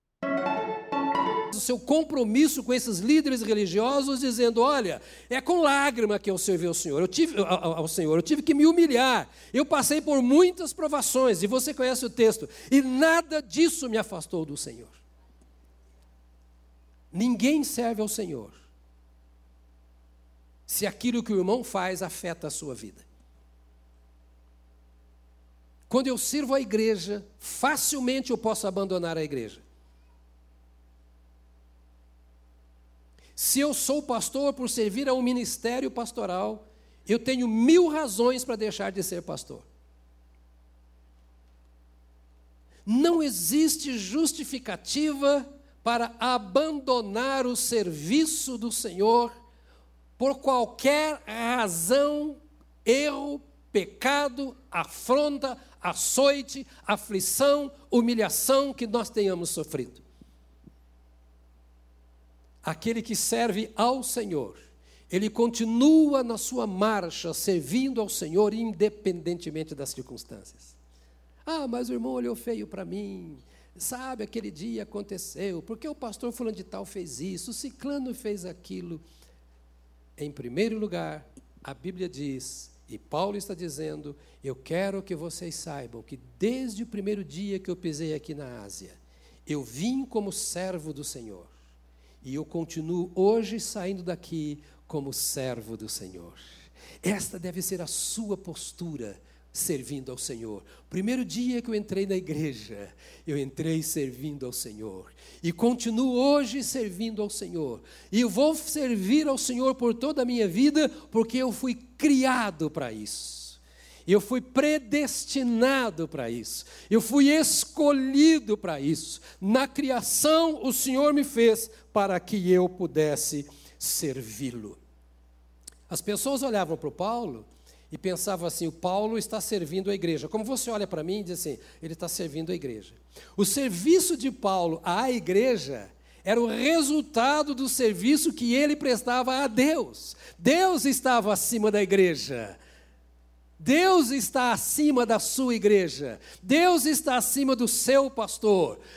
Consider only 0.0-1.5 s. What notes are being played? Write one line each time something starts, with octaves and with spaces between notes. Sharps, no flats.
C#4 E5
F#5
A5
A4
C#4 A5
B5
A4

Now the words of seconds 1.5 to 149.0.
o seu compromisso com esses líderes religiosos dizendo: "Olha, é com lágrima que eu servi ao Senhor. Eu tive ao, ao Senhor, eu tive que me humilhar. Eu passei por muitas provações e você conhece o texto, e nada disso me afastou do Senhor. Ninguém serve ao Senhor se aquilo que o irmão faz afeta a sua vida. Quando eu sirvo a igreja, facilmente eu posso abandonar a igreja. Se eu sou pastor por servir a um ministério pastoral, eu tenho mil razões para deixar de ser pastor. Não existe justificativa para abandonar o serviço do Senhor por qualquer razão, erro, pecado, afronta, açoite, aflição, humilhação que nós tenhamos sofrido. Aquele que serve ao Senhor, ele continua na sua marcha servindo ao Senhor independentemente das circunstâncias. Ah, mas o irmão olhou feio para mim. Sabe, aquele dia aconteceu, porque o pastor fulano de tal fez isso, o ciclano fez aquilo. Em primeiro lugar, a Bíblia diz e Paulo está dizendo: Eu quero que vocês saibam que desde o primeiro dia que eu pisei aqui na Ásia, eu vim como servo do Senhor. E eu continuo hoje saindo daqui como servo do Senhor. Esta deve ser a sua postura servindo ao Senhor. Primeiro dia que eu entrei na igreja, eu entrei servindo ao Senhor. E continuo hoje servindo ao Senhor. E vou servir ao Senhor por toda a minha vida, porque eu fui criado para isso. Eu fui predestinado para isso. Eu fui escolhido para isso. Na criação, o Senhor me fez para que eu pudesse servi-lo. As pessoas olhavam para o Paulo e pensava assim: o Paulo está servindo a igreja. Como você olha para mim e diz assim: ele está servindo a igreja. O serviço de Paulo à igreja era o resultado do serviço que ele prestava a Deus. Deus estava acima da igreja. Deus está acima da sua igreja, Deus está acima do seu pastor.